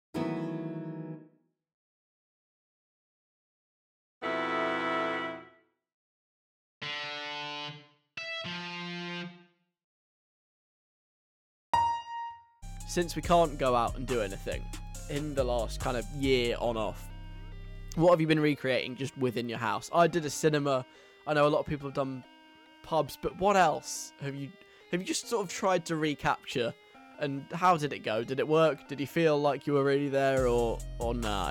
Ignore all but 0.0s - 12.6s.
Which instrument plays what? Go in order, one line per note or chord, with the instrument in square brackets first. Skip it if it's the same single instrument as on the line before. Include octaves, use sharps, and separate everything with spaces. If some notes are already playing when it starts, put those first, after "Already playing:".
[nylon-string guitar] D#3 E3 F#3 A3 B3 E4
[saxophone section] F2 B2 B3 E4 A4 E5
[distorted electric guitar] D3
E5
F3
[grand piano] A#5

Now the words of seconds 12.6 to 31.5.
since we can't go out and do anything in the last kind of year on off? What have you been recreating just within your house? I did a cinema. I know a lot of people have done pubs, but what else have you have you just sort of tried to recapture? And how did it go? Did it work? Did you feel like you were really there, or or nah?